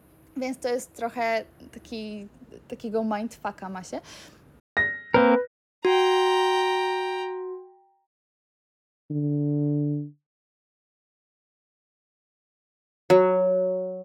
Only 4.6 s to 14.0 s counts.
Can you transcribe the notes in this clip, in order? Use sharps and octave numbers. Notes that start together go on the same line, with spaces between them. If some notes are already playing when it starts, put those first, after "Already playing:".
A#6
A#3 C4 A#4 B4
F#4 G5 A#5
D3
F#3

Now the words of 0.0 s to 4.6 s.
więc to jest trochę taki, takiego mindfucka ma się.